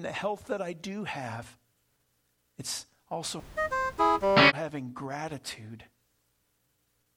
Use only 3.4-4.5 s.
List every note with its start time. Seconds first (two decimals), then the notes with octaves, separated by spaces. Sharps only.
3.57 D#5
3.71 C5
3.99 E4 G#4
4.22 G3
4.38 D3 C#4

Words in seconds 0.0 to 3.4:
the health that I do have. It's also